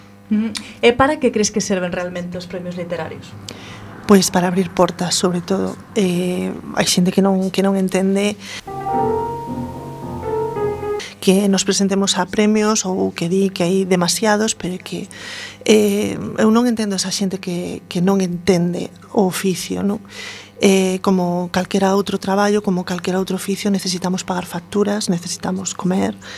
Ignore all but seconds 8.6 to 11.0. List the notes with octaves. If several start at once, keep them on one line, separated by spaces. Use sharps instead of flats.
F#1 G4
G4
A#4
F2 C3 A4
A#4
F#1
F2 C3
F#1
F2 C3
A4
F#1 A#4
F2 C3 G#4
G#4